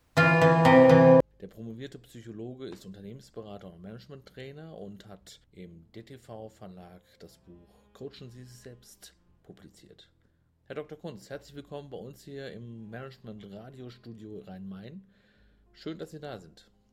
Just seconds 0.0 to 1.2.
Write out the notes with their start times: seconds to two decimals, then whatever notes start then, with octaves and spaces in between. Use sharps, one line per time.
0.17 E3 F4
0.41 E3
0.65 C3
0.89 E3